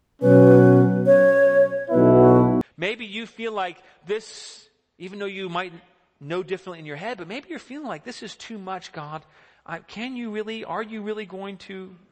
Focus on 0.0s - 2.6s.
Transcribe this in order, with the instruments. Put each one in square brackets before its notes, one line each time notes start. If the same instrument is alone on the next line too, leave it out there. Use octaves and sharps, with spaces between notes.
[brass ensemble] B2 F#3 C#4 [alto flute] B4
[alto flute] C#5
[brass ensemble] B1 B2 B3 E4 [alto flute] B4
[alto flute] F#4